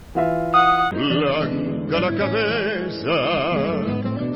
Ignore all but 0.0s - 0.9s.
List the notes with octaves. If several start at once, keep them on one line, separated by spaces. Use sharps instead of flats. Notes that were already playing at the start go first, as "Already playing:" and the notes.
E3 F4 E5
F#5 D#6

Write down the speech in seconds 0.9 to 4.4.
blanca la cabeza